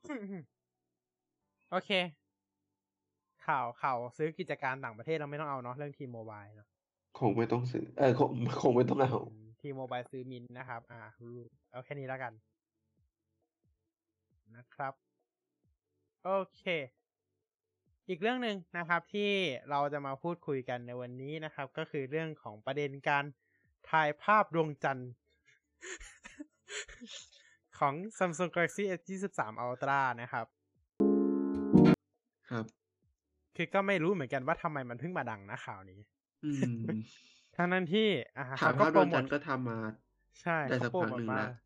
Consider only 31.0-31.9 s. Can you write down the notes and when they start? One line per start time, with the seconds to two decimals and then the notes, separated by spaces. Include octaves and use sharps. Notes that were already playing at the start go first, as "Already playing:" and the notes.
Already playing: G#3 C#4 F4 A4
31.73 D#3 F#3 A#3 D4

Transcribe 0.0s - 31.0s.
โอเคข่าวข่าวซื้อกิจการต่างประเทศเราไม่ต้องเอาเนาะเรื่องทีโมบายเนาะคงไม่ต้องซื้อ เออคงคงไม่ต้องเอาทีโมบายซื้อมินนะครับ อ่ารู้เอาแค่นี้แล้วกันนะครับโอเคอีกเรื่องหนึ่งนะครับที่เราจะมาพูดคุยกันในวันนี้นะครับ ก็คือเรื่องของประเด็นการถ่ายภาพดวงจันทร์ ของ Samsung Galaxy S23 Ultra นะครับ